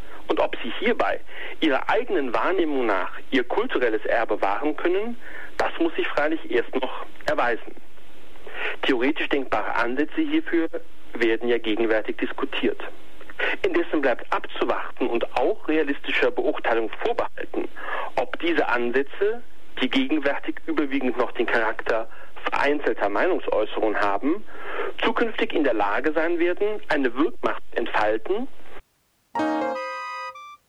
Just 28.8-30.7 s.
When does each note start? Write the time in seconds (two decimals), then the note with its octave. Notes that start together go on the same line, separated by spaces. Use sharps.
29.35 A#3 C#4 D#4 A#5
29.61 C5
29.75 B5 D#6
30.35 D6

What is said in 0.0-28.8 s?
Und ob sie hierbei ihrer eigenen Wahrnehmung nach ihr kulturelles Erbe wahren können, das muss sich freilich erst noch erweisen. Theoretisch denkbare Ansätze hierfür werden ja gegenwärtig diskutiert. Indessen bleibt abzuwarten und auch realistischer Beurteilung vorbehalten, ob diese Ansätze, die gegenwärtig überwiegend noch den Charakter vereinzelter Meinungsäußerungen haben, zukünftig in der Lage sein werden, eine Wirkmacht entfalten,